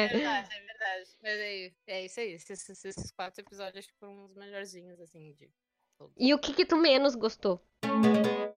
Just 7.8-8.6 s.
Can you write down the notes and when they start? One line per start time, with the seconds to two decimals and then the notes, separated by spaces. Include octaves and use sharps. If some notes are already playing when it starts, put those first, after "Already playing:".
7.83 A3 C#4
8.03 G#3 B3
8.14 C#4
8.24 G#3 B3